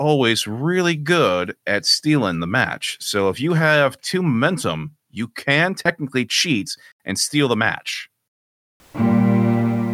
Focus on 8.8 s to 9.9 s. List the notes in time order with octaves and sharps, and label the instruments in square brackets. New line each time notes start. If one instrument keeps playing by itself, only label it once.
[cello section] A#2 G3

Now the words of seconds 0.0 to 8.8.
always really good at stealing the match. So if you have two momentum, you can technically cheat and steal the match.